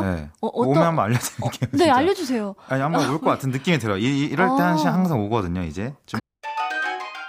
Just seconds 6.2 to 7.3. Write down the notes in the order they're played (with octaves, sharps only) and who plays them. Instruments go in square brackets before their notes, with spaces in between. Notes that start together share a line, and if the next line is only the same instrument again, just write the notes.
[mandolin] D5 A5
F#5 D#6
D#5 G5
C4 F#4 G#5
D#5 C6
G5 F6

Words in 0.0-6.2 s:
네. 어, 어떤... 오면 한번 알려드릴게요. 어, 네 알려주세요. 아니 한번 올것 같은 느낌이 들어요. 이, 이럴 때한시 항상 오거든요. 이제 좀